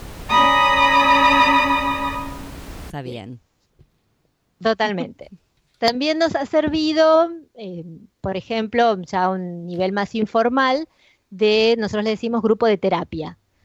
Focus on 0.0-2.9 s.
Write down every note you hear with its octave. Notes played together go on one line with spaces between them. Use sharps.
C#4 D5 A#5 B5 D#6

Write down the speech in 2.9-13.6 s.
sabían. Totalmente. También nos ha servido, eh, por ejemplo, ya a un nivel más informal, de, nosotros le decimos grupo de terapia.